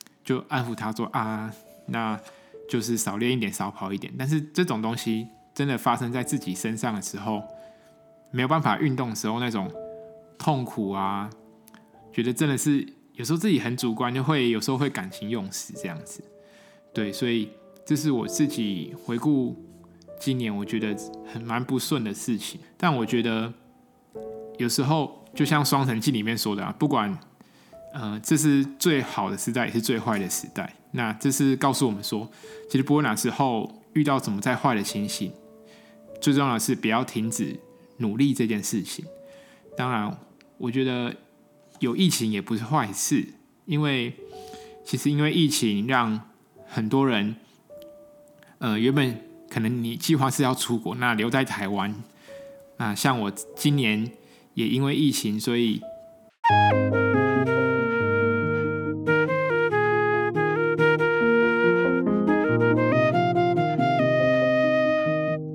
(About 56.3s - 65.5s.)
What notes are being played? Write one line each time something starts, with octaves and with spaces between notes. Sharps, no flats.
A#5
G#2 G#5
C4 C5
C4 A#4
C3 G#4
C3
A#4
C4
A#3
G#2
A#3
D#3
D#4
D#4
D#3 A#4
D#3 C5
F4 A#4
A#2 G#4
F4
F4
D#3 G#4
F4 A#4
D#3 A#4
F4 A#4
A#3
F4
F3
C4
G#3
D#4 G#4
A#2 A#4
A#4
D#4
C5
C3 D#5
F3 F5
F4 F5
D#3 F5
C3 F5
C3 D#5
C4
C4
D#4
D#4
D#3
D#3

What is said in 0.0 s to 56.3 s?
就安抚他说啊，那就是少练一点，少跑一点。但是这种东西真的发生在自己身上的时候，没有办法运动的时候那种痛苦啊，觉得真的是有时候自己很主观，就会有时候会感情用事这样子。对，所以这是我自己回顾今年我觉得很蛮不顺的事情。但我觉得有时候就像《双城记》里面说的啊，不管呃这是最好的时代，也是最坏的时代。那这是告诉我们说，其实不论哪时候遇到怎么再坏的情形。最重要的是不要停止努力这件事情。当然，我觉得有疫情也不是坏事，因为其实因为疫情让很多人，呃，原本可能你计划是要出国，那留在台湾。那像我今年也因为疫情，所以